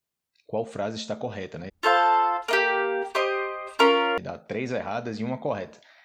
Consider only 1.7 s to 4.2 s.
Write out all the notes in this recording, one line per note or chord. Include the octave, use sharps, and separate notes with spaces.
F4 A4 C5 F5
A#3 D#4 G4
G4 C5 D#5
C#4 F4 A#4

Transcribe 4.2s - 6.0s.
E dá três erradas e uma correta.